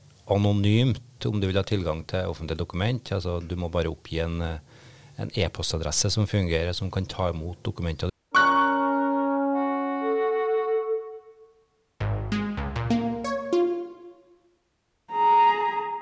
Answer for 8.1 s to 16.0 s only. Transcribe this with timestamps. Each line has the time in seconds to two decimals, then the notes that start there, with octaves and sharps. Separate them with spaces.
8.35 C#4 A#4 C#6 F#6
9.55 F#4
10.02 A4
12.00 G#1
12.32 G#3
12.57 C#2
12.76 A#2
12.90 A#3
13.24 C#5
13.53 F4
15.12 G#4 A#5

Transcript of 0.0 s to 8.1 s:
anonymt om du vil ha tilgang til offentlige dokument. Altså, du må bare oppgi en, en e-postadresse som fungerer, som kan ta imot dokumenter